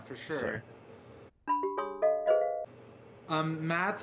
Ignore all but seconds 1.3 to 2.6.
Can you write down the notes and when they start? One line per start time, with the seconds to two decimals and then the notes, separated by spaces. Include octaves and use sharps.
1.48 D4 B5
1.63 G4
1.78 G#4 C#5 G#5 C6 D#6
2.02 A4 D#5 F5
2.26 G#4 B4 C5 D#5 F5
2.41 F5